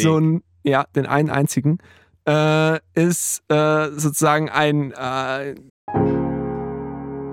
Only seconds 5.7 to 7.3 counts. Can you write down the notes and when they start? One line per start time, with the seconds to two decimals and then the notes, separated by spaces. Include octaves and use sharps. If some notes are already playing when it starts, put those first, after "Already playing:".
5.88 G#5
5.94 C#2 C#3 F3 A#3 G5